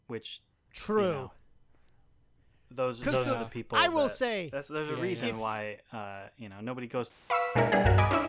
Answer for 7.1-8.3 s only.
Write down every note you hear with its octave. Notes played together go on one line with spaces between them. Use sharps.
B4 F5 C#6 E6 B6
B2 G#3 A#3 D4 E4 A#4
G3 B3 D4 E4 G#4
B1 G2 F#4 A#4
D#5 G#5 B5 D6 D#6
C#4 D4 E4 E5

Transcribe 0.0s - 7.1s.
Which True. know, those 'Cause those the- are the people. I will that- say- that's, there's a Yeah, reason yeah. why uh, you know nobody goes